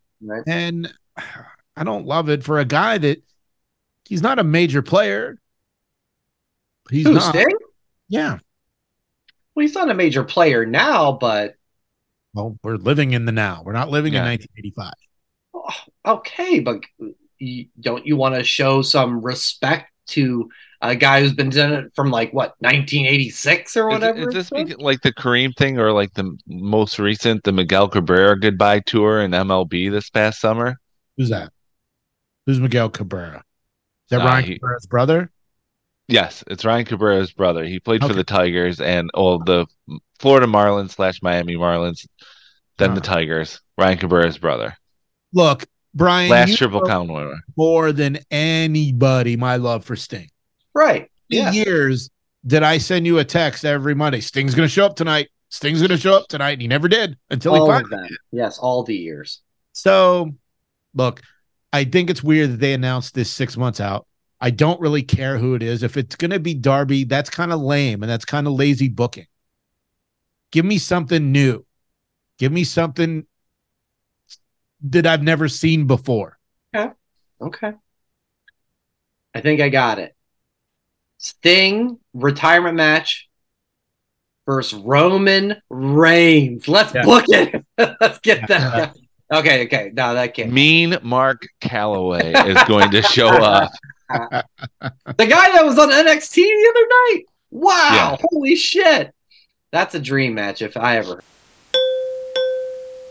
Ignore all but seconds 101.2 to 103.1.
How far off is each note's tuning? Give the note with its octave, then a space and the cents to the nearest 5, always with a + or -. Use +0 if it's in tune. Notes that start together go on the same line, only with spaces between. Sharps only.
C5 -20
C5 -25